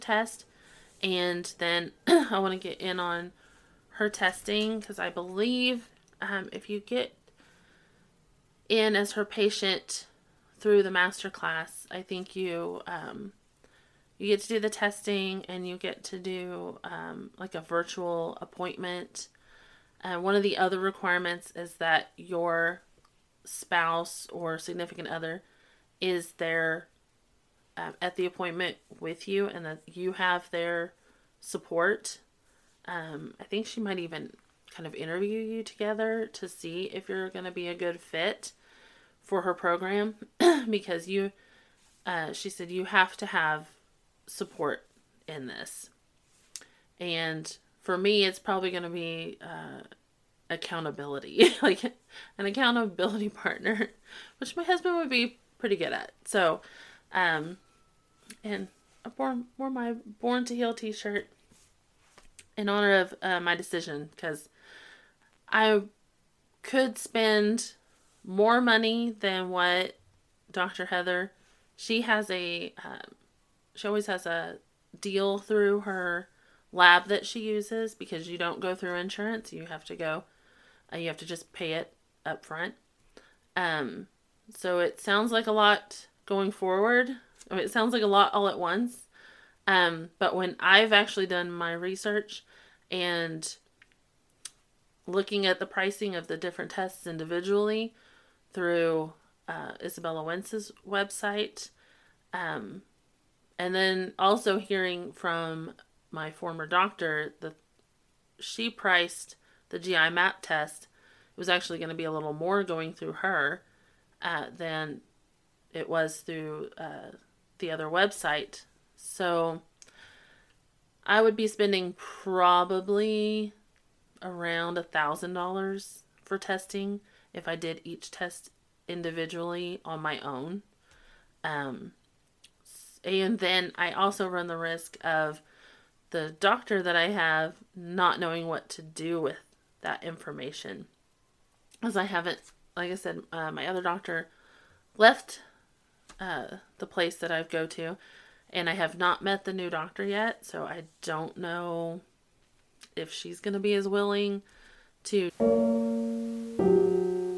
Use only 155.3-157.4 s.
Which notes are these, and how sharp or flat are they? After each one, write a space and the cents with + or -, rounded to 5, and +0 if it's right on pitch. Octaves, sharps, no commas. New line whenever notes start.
A#3 -25 C#5 +35
F#3 -30 G4 +0